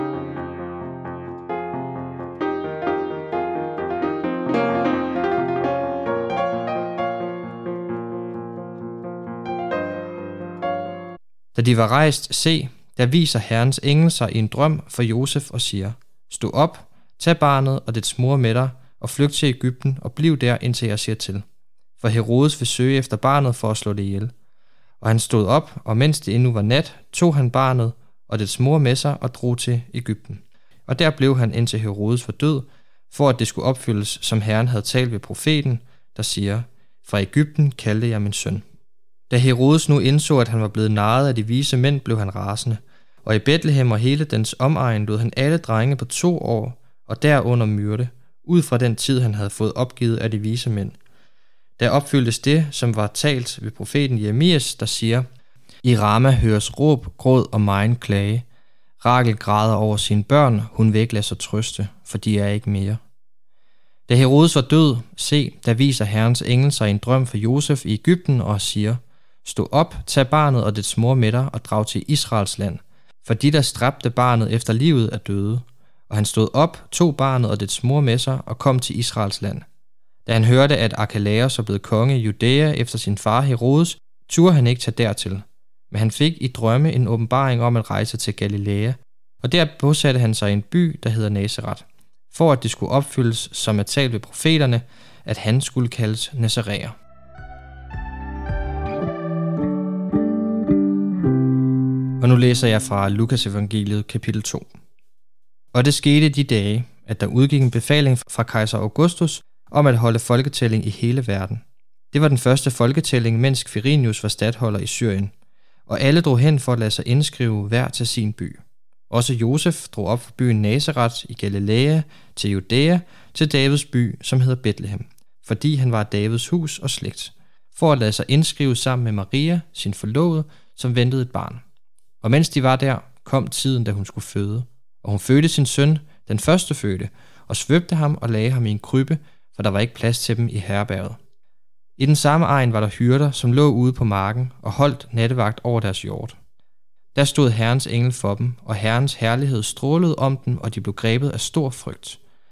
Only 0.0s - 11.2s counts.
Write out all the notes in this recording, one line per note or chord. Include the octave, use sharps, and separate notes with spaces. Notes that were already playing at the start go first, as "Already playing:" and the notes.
Already playing: C#3 D#4 G4
F2
F2
F3
C3
F2
F2
F3 F4 G#4
C3
F2
F2
F2 D#4 G4
D#3
F4
F2 D#4 G4
D#3
F2 F4 G#4
D#3
F2 G4
F4
D#3 D#4 G4
F3 C4 D#4
C3 D#4
A#3 C#4
F2
F4
C4 D#4
F2
F3 F4
G4
F4
C3 G4
F4
G4
F2 C#4 F4
F2
A#2 A#4 C#5
F3 G5
C#5 F5
A#2
D#5 G5
F3
A#2 C#5 F5
F3
A#2
F3
A#2
F3
A#2
F3
A#2
F3
A#2
F3 G5
F5
G2 C5 D#5
F3
G2
F3
G2 C#5 F5
F3